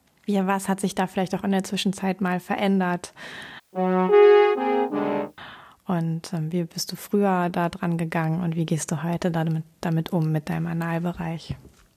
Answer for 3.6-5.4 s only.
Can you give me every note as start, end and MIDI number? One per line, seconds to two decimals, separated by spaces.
3.76 4.06 54
4.09 4.52 66
4.09 4.52 68
4.57 4.85 58
4.57 4.85 60
4.57 4.85 68
4.91 5.22 39
4.91 5.22 47
4.91 5.22 50
4.91 5.22 55
4.91 5.22 56
4.91 5.22 62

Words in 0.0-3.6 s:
ja, was hat sich da vielleicht auch in der Zwischenzeit mal verändert?